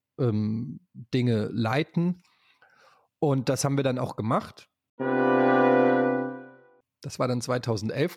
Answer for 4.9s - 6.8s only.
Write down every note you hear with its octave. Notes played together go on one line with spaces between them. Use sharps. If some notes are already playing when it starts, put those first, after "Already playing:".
C3 B3 D4 F4 G4 B4